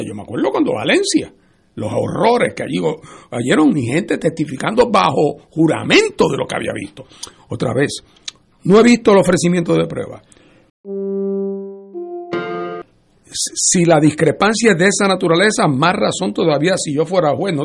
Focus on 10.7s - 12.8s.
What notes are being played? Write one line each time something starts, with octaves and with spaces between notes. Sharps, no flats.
G3
F4
F3 A4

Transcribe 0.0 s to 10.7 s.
Yo me acuerdo cuando Valencia, los horrores que allí oyeron mi gente testificando bajo juramento de lo que había visto. Otra vez, no he visto el ofrecimiento de prueba.